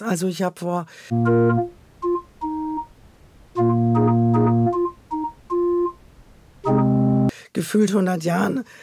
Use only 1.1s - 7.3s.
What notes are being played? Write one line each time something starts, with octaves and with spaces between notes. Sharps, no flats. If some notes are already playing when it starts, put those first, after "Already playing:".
Already playing: A#2 A#3
F4 A#4
F4
D#4
A#2 A#3 F4
D#4 G#4
D#4 G#4
F4
D#4
F4
C3 G#3 C4 D#4 G#4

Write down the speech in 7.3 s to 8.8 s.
gefühlt 100 Jahren,